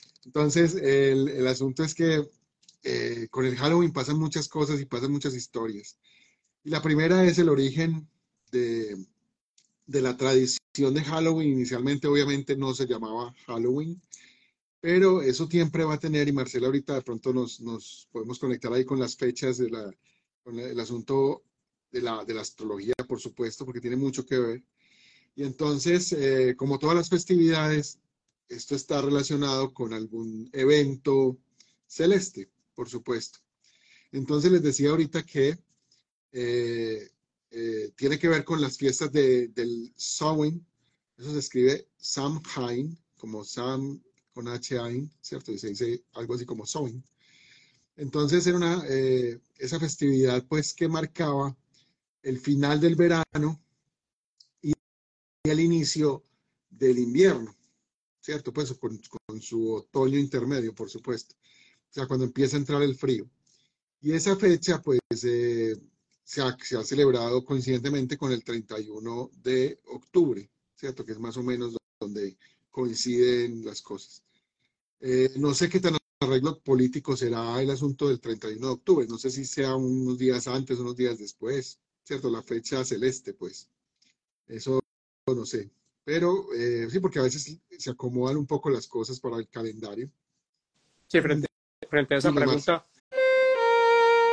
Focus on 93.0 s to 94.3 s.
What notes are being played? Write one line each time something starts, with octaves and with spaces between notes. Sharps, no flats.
C5
A#4